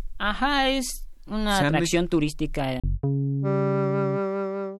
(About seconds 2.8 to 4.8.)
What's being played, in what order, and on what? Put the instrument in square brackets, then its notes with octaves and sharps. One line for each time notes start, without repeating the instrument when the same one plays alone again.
[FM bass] F#1
C#3
[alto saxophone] G3